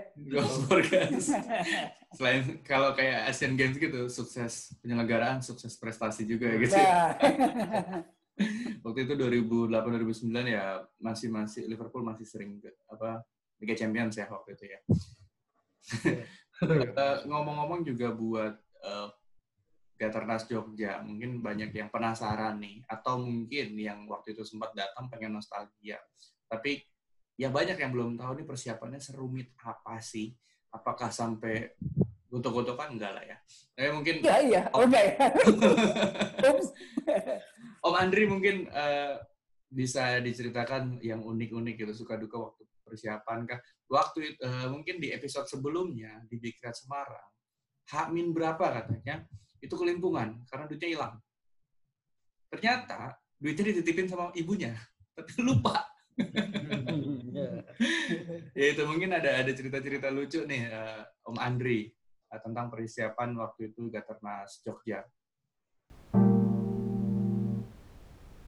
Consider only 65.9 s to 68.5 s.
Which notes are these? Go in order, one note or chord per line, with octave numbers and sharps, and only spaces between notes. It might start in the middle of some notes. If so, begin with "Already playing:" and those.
A#2 G3 A3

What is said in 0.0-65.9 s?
Gopor guys. Selain kalau kayak Asian Games gitu, sukses penyelenggaraan, sukses prestasi juga gitu. Nah, Waktu itu 2008 2009 ya masih masih Liverpool masih sering ke, apa Liga Champions ya waktu itu ya. Eh, Ngomong-ngomong juga buat eh, Gaternas Jogja, mungkin banyak yang penasaran nih, atau mungkin yang waktu itu sempat datang pengen nostalgia. Tapi ya banyak yang belum tahu nih persiapannya serumit apa sih? Apakah sampai gontok-gontokan enggak lah ya? Tapi mungkin iya iya. Oh enggak ya. Oops. Om Andri mungkin eh, bisa diceritakan yang unik-unik gitu suka duka waktu persiapan kah? Waktu eh, mungkin di episode sebelumnya di Dikrat Semarang, Hamin berapa katanya itu kelimpungan karena duitnya hilang. Ternyata duitnya dititipin sama ibunya, tapi lupa. Ya. Ya itu mungkin ada ada cerita-cerita lucu nih eh, Om Andri eh, tentang persiapan waktu itu Gaternas Jogja.